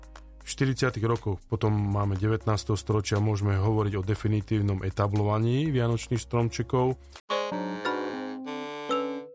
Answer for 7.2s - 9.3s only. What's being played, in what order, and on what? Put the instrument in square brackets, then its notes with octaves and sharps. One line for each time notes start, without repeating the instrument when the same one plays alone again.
[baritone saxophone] G#3 [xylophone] C5 D5 C#6
[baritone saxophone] G#2 [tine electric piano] F#3 D4 A#5
[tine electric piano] D4 F#4 B4 [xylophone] B5 F6 A6
[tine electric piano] C4
[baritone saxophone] D3
[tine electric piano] C#4 [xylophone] B4 E6 F7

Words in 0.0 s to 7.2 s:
V 40. rokoch potom máme 19. storočia môžeme hovoriť o definitívnom etablovaní vianočných stromčekov